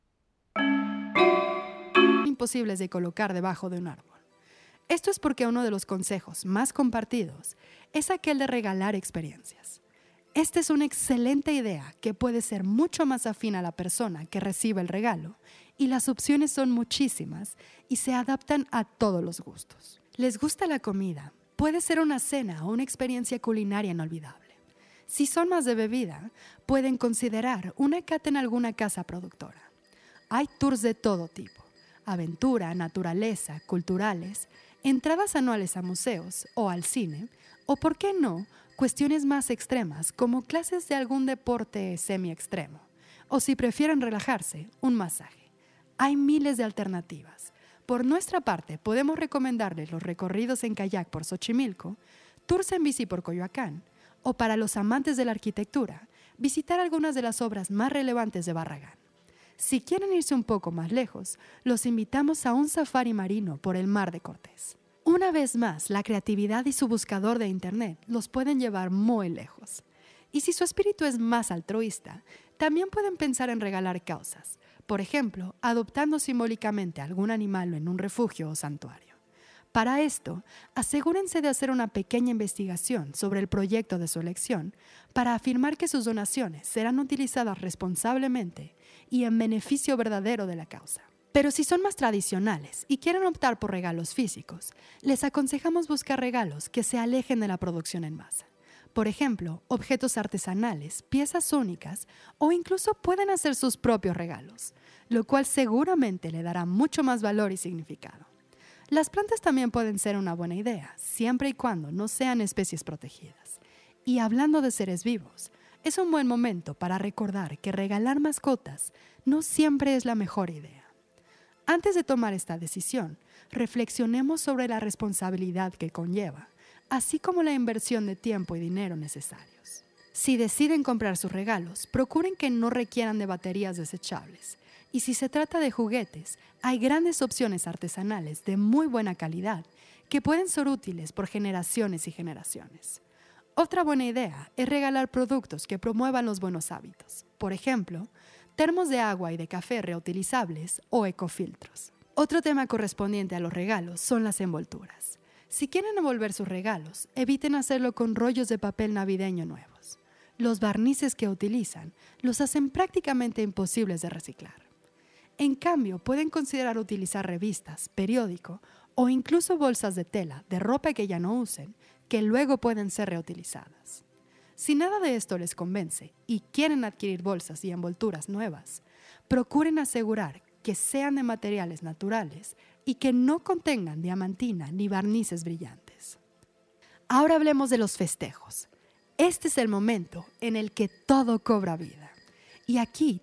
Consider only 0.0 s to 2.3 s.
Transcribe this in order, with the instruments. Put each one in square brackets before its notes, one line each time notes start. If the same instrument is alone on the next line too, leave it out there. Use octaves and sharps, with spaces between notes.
[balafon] G#3 C#4
F#3 D#4 F4 F#4 E5 F#5
A3 C#4 F4 F#4 C#6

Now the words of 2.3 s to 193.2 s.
imposibles de colocar debajo de un árbol. Esto es porque uno de los consejos más compartidos es aquel de regalar experiencias. Esta es una excelente idea que puede ser mucho más afín a la persona que recibe el regalo y las opciones son muchísimas y se adaptan a todos los gustos. ¿Les gusta la comida? Puede ser una cena o una experiencia culinaria inolvidable. Si son más de bebida, pueden considerar una cata en alguna casa productora. Hay tours de todo tipo, aventura, naturaleza, culturales, entradas anuales a museos o al cine, o por qué no, cuestiones más extremas como clases de algún deporte semi-extremo, o si prefieren relajarse, un masaje. Hay miles de alternativas. Por nuestra parte, podemos recomendarles los recorridos en kayak por Xochimilco, tours en bici por Coyoacán, o para los amantes de la arquitectura, visitar algunas de las obras más relevantes de Barragán. Si quieren irse un poco más lejos, los invitamos a un safari marino por el Mar de Cortés. Una vez más, la creatividad y su buscador de Internet los pueden llevar muy lejos. Y si su espíritu es más altruista, también pueden pensar en regalar causas, por ejemplo, adoptando simbólicamente algún animal en un refugio o santuario. Para esto, asegúrense de hacer una pequeña investigación sobre el proyecto de su elección para afirmar que sus donaciones serán utilizadas responsablemente y en beneficio verdadero de la causa. Pero si son más tradicionales y quieren optar por regalos físicos, les aconsejamos buscar regalos que se alejen de la producción en masa. Por ejemplo, objetos artesanales, piezas únicas o incluso pueden hacer sus propios regalos, lo cual seguramente le dará mucho más valor y significado. Las plantas también pueden ser una buena idea, siempre y cuando no sean especies protegidas. Y hablando de seres vivos, es un buen momento para recordar que regalar mascotas no siempre es la mejor idea. Antes de tomar esta decisión, reflexionemos sobre la responsabilidad que conlleva así como la inversión de tiempo y dinero necesarios. Si deciden comprar sus regalos, procuren que no requieran de baterías desechables. Y si se trata de juguetes, hay grandes opciones artesanales de muy buena calidad que pueden ser útiles por generaciones y generaciones. Otra buena idea es regalar productos que promuevan los buenos hábitos. Por ejemplo, termos de agua y de café reutilizables o ecofiltros. Otro tema correspondiente a los regalos son las envolturas. Si quieren envolver sus regalos, eviten hacerlo con rollos de papel navideño nuevos. Los barnices que utilizan los hacen prácticamente imposibles de reciclar. En cambio, pueden considerar utilizar revistas, periódico o incluso bolsas de tela de ropa que ya no usen, que luego pueden ser reutilizadas. Si nada de esto les convence y quieren adquirir bolsas y envolturas nuevas, procuren asegurar que sean de materiales naturales y que no contengan diamantina ni barnices brillantes. Ahora hablemos de los festejos. Este es el momento en el que todo cobra vida. Y aquí